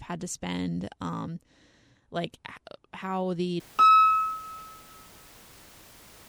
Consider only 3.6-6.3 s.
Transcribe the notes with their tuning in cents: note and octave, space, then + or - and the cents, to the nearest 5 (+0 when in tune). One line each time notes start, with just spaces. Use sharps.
E6 -35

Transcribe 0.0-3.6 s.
had to spend, um, like how the